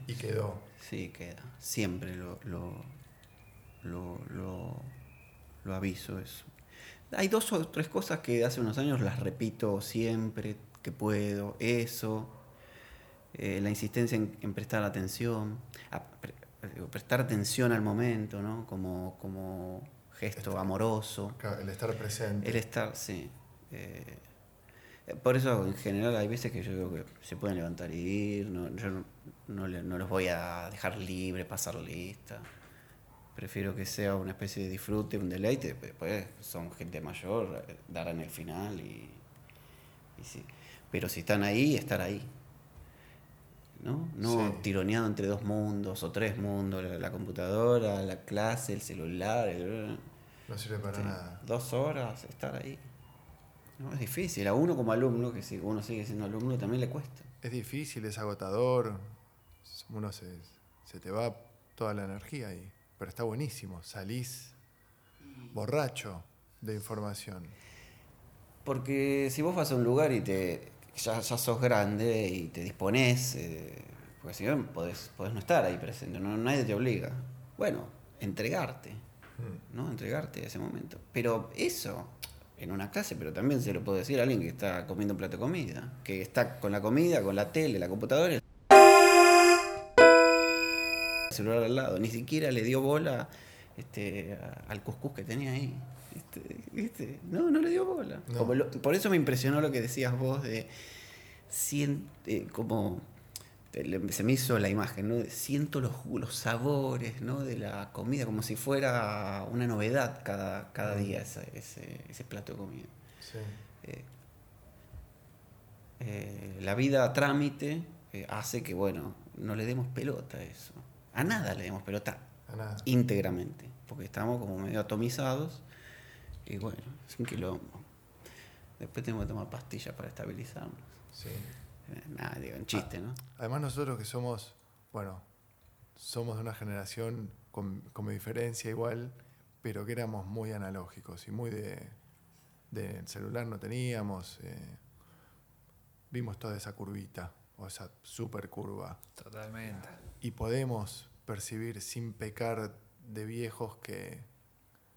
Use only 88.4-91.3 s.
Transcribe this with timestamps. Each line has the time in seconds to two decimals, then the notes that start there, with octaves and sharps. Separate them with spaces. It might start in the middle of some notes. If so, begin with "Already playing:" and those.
88.71 F4 G4 D#5 G5 D#7
89.98 E4 B4 D#7